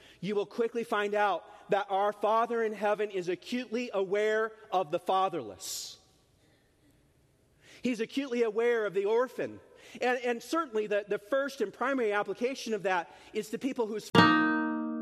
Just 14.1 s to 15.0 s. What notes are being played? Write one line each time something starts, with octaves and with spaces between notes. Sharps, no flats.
A#3 D#4